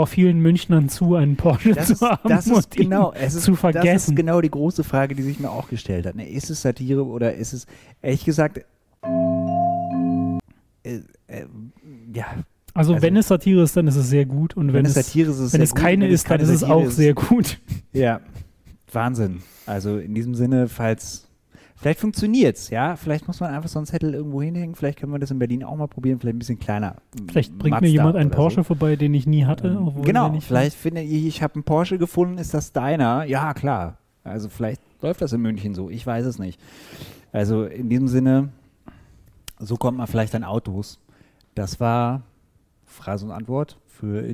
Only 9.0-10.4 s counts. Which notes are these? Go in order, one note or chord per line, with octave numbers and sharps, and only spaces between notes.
G#2 F3 C4 E5
F5
G#2 F3 C4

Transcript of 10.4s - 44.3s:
äh, äh, ja, also, also- wenn es Satire ist, dann ist es sehr gut und wenn, wenn, es, Satire ist, es wenn es gut, keine wenn ist, dann ist es Satire auch sehr gut. Ja, Wahnsinn. Also in diesem Sinne, falls, vielleicht funktioniert's, ja, vielleicht muss man einfach so einen Zettel irgendwo hinhängen, vielleicht können wir das in Berlin auch mal probieren, vielleicht ein bisschen kleiner. Vielleicht bringt Mazda mir jemand einen Porsche So. vorbei, den ich nie hatte. obwohl Genau, vielleicht finde ich, ich habe einen Porsche gefunden, ist das deiner? Ja, klar. Also vielleicht läuft das in München so, ich weiß es nicht. Also in diesem Sinne, so kommt man vielleicht an Autos. Das war Frage und Antwort für